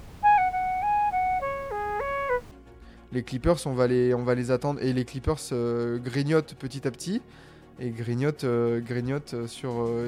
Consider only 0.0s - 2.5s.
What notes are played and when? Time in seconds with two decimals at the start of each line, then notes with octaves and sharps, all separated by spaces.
0.23 G#5
0.38 F#5
0.52 F#5
0.82 G#5
1.12 F#5
1.41 C#5
1.71 G#4
2.00 C#5
2.29 B4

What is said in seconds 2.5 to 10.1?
Les Clippers, on va les, on va les attendre. Et les Clippers euh, grignotent petit à petit. Et grignotent, grignotent sur.